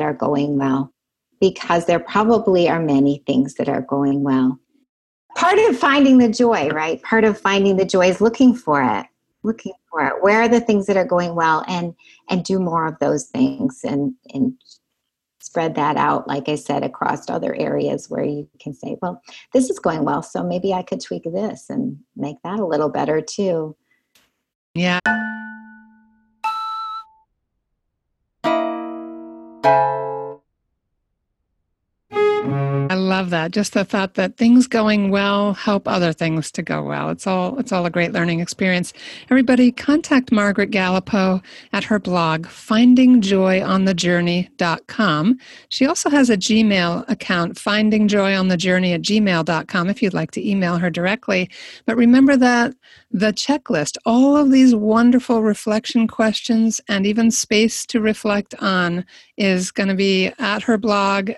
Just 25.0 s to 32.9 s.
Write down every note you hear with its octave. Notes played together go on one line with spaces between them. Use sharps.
A3 A5 F#6 A6
A5 E6
A#3 E4 D#5
C#3 A4 C5 E5 G#5
G#4
C#3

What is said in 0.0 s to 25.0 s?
are going well because there probably are many things that are going well. Part of finding the joy, right? Part of finding the joy is looking for it. Looking for it. Where are the things that are going well and and do more of those things and and spread that out, like I said, across other areas where you can say, well, this is going well, so maybe I could tweak this and make that a little better too. Yeah,